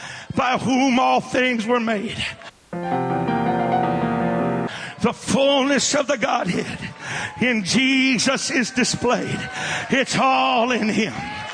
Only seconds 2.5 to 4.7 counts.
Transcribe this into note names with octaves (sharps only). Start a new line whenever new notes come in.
F3
G5
C3 F#5
E2 G5
A#3 G5
F3 F#5
F5
C3
F#5
E2
A#3
F3
C3